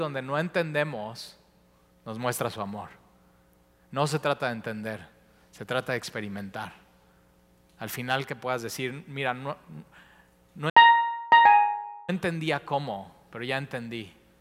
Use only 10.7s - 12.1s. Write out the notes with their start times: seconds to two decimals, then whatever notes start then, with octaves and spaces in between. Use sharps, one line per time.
10.76 A#5
11.32 A#5
11.45 G#5